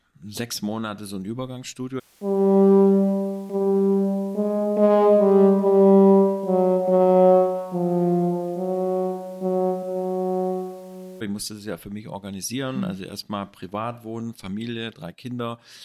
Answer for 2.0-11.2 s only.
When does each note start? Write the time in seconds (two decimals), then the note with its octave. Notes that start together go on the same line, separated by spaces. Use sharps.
2.23 G3
3.50 G3
4.35 G#3
4.77 G#3
5.19 G3
5.61 G3
6.46 F#3
6.88 F#3
7.73 F3
8.57 F#3
9.42 F#3
9.84 F#3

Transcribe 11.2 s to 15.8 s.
Ich musste das ja für mich organisieren. Mhm. Also erstmal privat wohnen, Familie, drei Kinder,